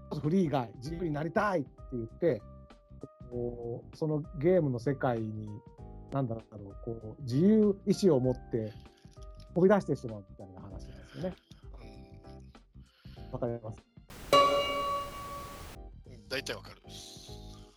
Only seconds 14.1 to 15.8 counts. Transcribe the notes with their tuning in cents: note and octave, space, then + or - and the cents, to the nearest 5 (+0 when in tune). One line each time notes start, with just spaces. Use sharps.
C#5 +35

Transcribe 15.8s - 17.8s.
うん大体わかる。